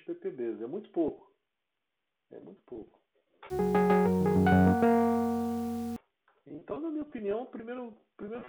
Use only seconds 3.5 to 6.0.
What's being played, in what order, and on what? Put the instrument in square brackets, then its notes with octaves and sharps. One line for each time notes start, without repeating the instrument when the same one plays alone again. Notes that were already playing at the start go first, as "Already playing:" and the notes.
Already playing: [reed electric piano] C#2 F#4
F#3 G#4
F#3 G#4
F#3 G#4
F#2 A#4
D#3
G#4
F#2
F#5
F#2
A#3
A#3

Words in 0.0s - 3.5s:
ppb. É muito pouco. É muito pouco.